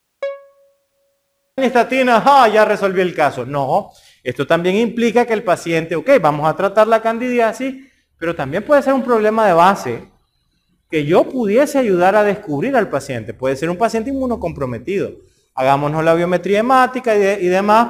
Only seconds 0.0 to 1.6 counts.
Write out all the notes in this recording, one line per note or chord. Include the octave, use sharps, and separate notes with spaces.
C#5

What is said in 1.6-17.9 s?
nistatina, ah, ya resolví el caso. No, esto también implica que el paciente, ok, vamos a tratar la candidiasis, pero también puede ser un problema de base que yo pudiese ayudar a descubrir al paciente. Puede ser un paciente inmunocomprometido. Hagámonos la biometría hemática y, demás